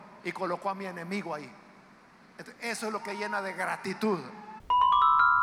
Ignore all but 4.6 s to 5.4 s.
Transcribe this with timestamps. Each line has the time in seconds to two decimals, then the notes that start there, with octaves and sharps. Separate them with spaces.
4.70 B5
4.81 C6
4.92 D6
5.02 E6
5.19 F6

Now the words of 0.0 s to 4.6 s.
y colocó a mi enemigo ahí. Eso es lo que llena de gratitud